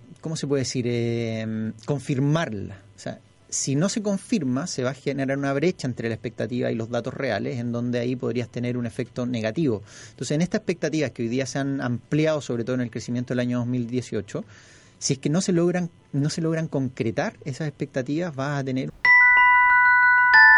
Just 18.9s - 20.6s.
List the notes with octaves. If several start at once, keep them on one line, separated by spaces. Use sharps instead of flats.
B5 B6
F#6
B5
F#6
F#6
F#6
F#6
B5
A5 A6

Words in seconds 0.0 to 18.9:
¿cómo se puede decir? Eh, confirmarla. O sea, si no se confirma, se va a generar una brecha entre la expectativa y los datos reales, en donde ahí podrías tener un efecto negativo. Entonces, en estas expectativas que hoy día se han ampliado, sobre todo en el crecimiento del año 2018, si es que no se logran no se logran concretar esas expectativas, vas a tener